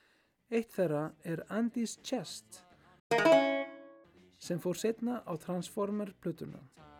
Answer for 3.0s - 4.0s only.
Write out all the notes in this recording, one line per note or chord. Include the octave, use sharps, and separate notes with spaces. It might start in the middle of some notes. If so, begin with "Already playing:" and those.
A#3
G#3
E4
C#4